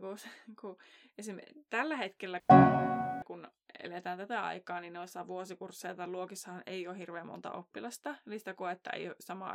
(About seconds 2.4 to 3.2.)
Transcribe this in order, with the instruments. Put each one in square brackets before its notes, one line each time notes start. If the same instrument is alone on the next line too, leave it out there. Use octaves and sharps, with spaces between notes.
[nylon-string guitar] D#2 C#3 F#3 [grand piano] F#5